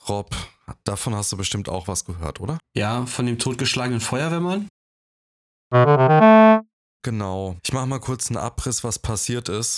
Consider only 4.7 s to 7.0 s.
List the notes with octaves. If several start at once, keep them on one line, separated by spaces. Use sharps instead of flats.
B2
D3
C3
D#3
A3